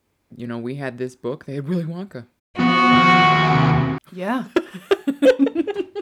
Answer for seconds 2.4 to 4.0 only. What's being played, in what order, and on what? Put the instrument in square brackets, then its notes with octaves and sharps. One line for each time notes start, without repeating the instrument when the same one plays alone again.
[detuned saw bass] F3 [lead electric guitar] B3 [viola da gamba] F#4
[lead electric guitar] D#2 F#5
[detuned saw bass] C3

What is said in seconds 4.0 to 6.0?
Yeah.